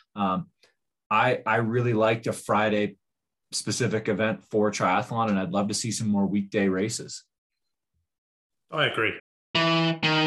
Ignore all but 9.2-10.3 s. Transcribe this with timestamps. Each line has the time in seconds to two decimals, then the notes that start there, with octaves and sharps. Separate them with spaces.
9.55 E3
10.04 D#3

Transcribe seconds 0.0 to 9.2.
Um, I, I really liked a Friday specific event for triathlon, and I'd love to see some more weekday races. I agree.